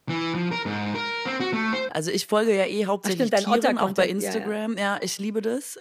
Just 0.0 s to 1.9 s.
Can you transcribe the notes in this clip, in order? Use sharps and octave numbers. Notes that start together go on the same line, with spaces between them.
E3
F3
A#4
G#2
A#4
C4
F#4
A3
C5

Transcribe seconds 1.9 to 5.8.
Also ich folge ja eh hauptsächlich Ach, stimmt, Tieren, auch bei Instagram. Ja, ja. ich liebe das.